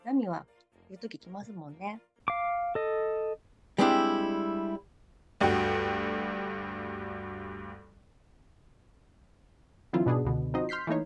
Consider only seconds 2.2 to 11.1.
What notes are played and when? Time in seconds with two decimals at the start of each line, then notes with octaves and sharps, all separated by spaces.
2.28 F5 D6
2.75 A4 D#5
3.78 G3 G#3 C4 D4 E4 G4
5.40 D2 G2 F#4 G5
9.93 D3 E3 F#3 C4 E4 F4
10.06 G#2 B2 B3 D4 G#4
10.25 C#2 B2 D3
10.54 F3 C4 D#4 F#4 C5 D#5
10.69 C6 F6 G6 B6 C7
10.87 E3 A3 A#3 D#4 C#5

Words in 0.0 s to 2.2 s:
波は言う時来ますもんね、